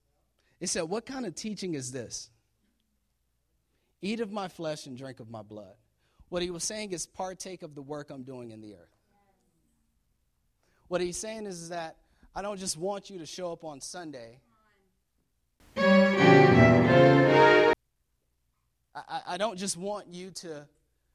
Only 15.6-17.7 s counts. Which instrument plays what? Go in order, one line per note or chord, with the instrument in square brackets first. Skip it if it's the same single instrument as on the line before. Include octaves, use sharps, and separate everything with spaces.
[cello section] G3 C#5
B2 D3 F3 C#4 F#4 G4
E2 G2 A#2 E5
C#3 F4 A4 C5
D#4 F#4 G#4 A#4